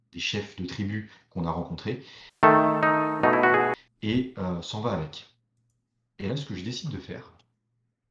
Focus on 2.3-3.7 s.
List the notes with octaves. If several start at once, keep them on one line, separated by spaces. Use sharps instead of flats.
D#3 A3 A4
D#4
B2 A3 D#4
E4
F#4
G#4